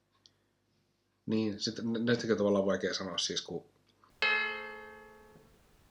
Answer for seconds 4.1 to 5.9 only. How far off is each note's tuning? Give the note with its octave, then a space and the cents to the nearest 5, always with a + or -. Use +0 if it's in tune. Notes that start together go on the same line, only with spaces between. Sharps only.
A3 +25 G#4 +40 C5 +0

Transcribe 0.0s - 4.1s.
Niin, sitten näistäkin tavallaan vaikea sanoa siis, kun